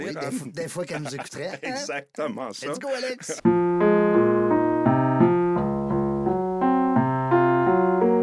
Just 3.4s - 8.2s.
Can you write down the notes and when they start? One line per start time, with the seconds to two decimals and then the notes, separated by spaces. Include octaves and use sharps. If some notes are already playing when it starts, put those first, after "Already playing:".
3.45 F3
3.80 G#3
4.15 A#2
4.51 D#4
4.86 C3
5.20 F3
5.56 C#2
5.90 C#2
6.26 F#3
6.61 C4
6.96 C3
7.31 F4
7.66 F#3
8.01 A#3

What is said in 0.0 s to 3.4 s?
oui, des, Anne. fois- des fois qu'elle nous écouterait. hein? Exactement ça. Let's go, Alex.